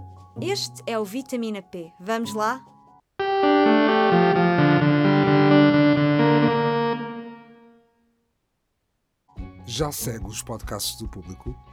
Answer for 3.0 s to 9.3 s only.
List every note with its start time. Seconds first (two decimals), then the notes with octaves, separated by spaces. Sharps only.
3.20 G4
3.43 D4
3.66 A3
3.88 G4
4.12 F3
4.36 F3
4.58 D3
4.81 D3
5.05 G3
5.27 D3
5.51 D4
5.74 D3
5.97 D3
6.19 A#3
6.42 A#3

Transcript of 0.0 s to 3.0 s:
Este é o Vitamina P. Vamos lá?